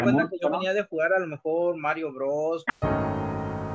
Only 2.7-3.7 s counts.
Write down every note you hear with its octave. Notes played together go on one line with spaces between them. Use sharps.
G#1 F#2 D#3 A3 C#4 D#5